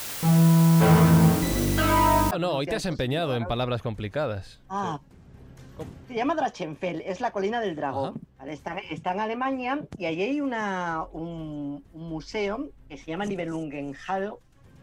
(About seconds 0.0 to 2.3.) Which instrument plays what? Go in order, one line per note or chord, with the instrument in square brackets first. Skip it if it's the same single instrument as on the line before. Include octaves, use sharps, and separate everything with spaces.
[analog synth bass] E3
[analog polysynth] F2 A2 D#3
[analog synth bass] G1 [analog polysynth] B6
[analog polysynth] D#4 E4